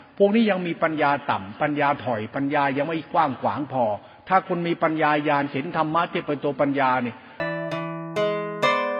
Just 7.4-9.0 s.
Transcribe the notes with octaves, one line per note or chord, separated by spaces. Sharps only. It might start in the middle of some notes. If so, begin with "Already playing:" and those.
Already playing: E3 D5 E5
E3
G#3
B3 C5 D5